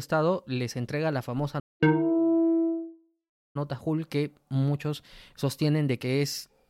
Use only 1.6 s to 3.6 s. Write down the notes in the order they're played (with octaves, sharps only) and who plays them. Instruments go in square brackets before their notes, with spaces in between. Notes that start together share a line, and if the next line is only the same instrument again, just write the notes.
[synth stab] D#3 [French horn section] E4